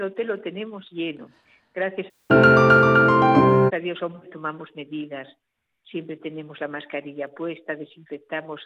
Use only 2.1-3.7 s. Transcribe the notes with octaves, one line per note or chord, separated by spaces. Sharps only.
C3 A3 C4 F6
F6
D6
F6
D6
F6
C6
G5
C3 G3 C4 C6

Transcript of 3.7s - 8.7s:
a Dios hombre, tomamos medidas. Siempre tenemos la mascarilla puesta, desinfectamos